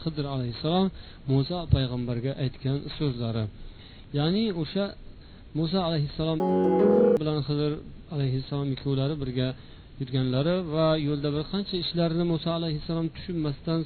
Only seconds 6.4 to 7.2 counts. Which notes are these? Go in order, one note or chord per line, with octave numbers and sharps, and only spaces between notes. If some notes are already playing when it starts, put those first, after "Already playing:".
Already playing: C#3 F#3
F#2
E3
G#3 A#3
A#3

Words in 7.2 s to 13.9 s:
bilan hidir alayhissalom ikkovlari birga yurganlari va yo'lda bir qancha ishlarni muso alayhissalom tushunmasdan